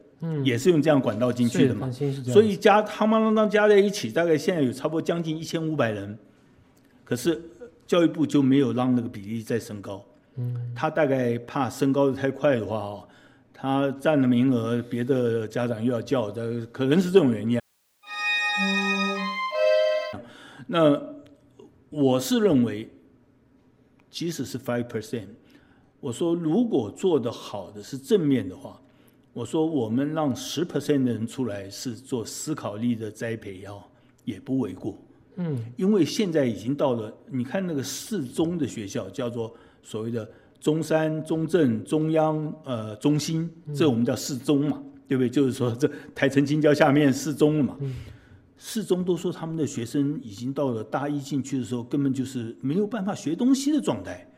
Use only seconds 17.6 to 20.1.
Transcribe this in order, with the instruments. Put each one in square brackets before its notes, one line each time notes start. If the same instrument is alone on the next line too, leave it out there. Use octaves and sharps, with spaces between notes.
[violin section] G#5 D#6 A#6
[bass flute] G3
[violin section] C6
[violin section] C5 E5 G6 [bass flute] D#5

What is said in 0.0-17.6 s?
嗯，也是用这样管道进去的嘛。所以加夯夯当当加在一起，大概现在有差不多将近一千五百人。可是教育部就没有让那个比例再升高。嗯，他大概怕升高的太快的话哦，他占了名额，别的家长又要叫，的，可能是这种原因。